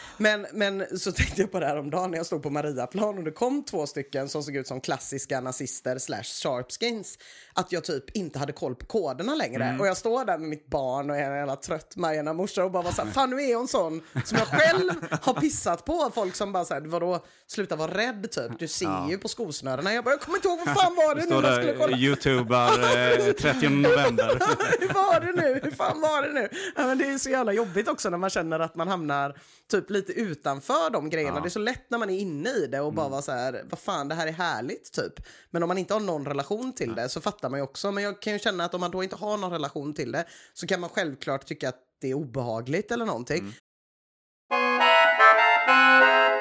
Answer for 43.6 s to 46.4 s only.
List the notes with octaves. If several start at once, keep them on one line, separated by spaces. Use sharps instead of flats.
B3 C#5 G#5 C6
E5 F#5 G#5 A#5 B5 F#6
A4 D5 E5 G5 C6
F5 A5 A#5
C4 F#5 G#5 E6 F#6
G#4 C5 E5 A#5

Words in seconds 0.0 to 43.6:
Men, men så tänkte jag på det här om dagen när jag stod på Mariaplan och det kom två stycken som såg ut som klassiska nazister slash sharpskins. Att jag typ inte hade koll på koderna längre. Och jag står där med mitt barn och en jävla trött Majorna morsa och bara var så här, fan nu är hon sån som jag själv har pissat på. Folk som bara så här, vadå, sluta vara rädd typ. Du ser ju på skosnörena. Jag bara, jag kommer inte ihåg vad fan var det nu jag skulle där, kolla. youtubar eh, 30 november. Hur var det nu? Hur fan var det nu? Ja, men det är så jävla jobbigt också när man känner att man hamnar typ lite utanför de grejerna. Det är så lätt när man är inne i det och bara vara så här, vad fan det här är härligt typ. Men om man inte har någon relation till det så fattar man ju också. Men jag kan ju känna att om man då inte har någon relation till det så kan man självklart tycka att det är obehagligt eller någonting.